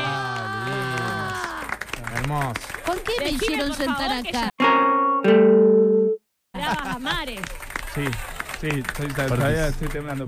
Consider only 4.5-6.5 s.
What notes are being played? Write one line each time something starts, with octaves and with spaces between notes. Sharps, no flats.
C4 C#4 A#4 C#6
G3 A3 A4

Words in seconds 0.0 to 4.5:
Ah, Hermoso. ¿Por qué me hicieron por sentar acá?